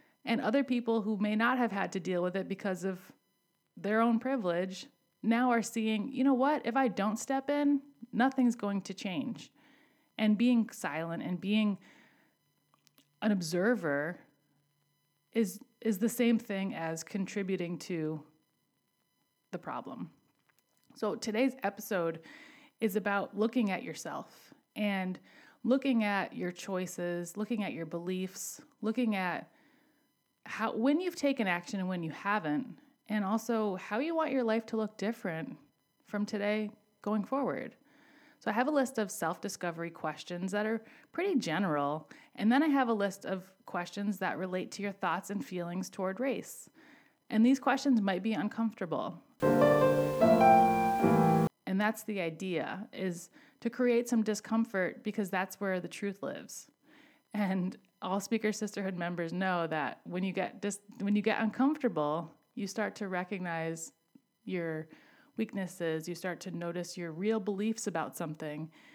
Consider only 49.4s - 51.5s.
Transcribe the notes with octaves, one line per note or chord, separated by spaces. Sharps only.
D3 G3 A#3 C5
D5
C5
A2 F3 A#3 E5
G5
A2 E3 G3 A#3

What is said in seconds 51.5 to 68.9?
and that's the idea is to create some discomfort because that's where the truth lives. And all Speaker Sisterhood members know that when you get dis- when you get uncomfortable, you start to recognize your weaknesses, you start to notice your real beliefs about something.